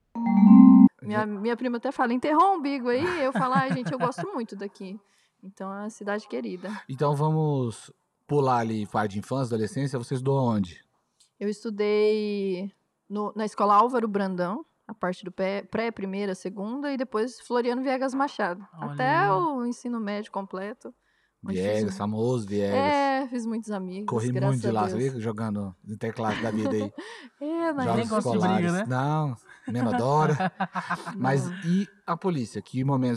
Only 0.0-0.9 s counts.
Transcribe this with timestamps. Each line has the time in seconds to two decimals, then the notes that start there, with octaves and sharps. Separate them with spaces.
0.15 A#3
0.26 G3
0.37 A3
0.47 C4